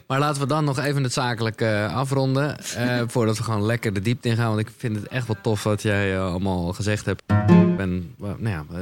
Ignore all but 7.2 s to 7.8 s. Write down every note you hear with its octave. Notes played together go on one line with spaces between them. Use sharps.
G#2
F3 G#3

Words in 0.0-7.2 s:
Maar laten we dan nog even het zakelijke eh, afronden. eh, voordat we gewoon lekker de diepte in gaan. Want ik vind het echt wel tof wat jij allemaal gezegd hebt.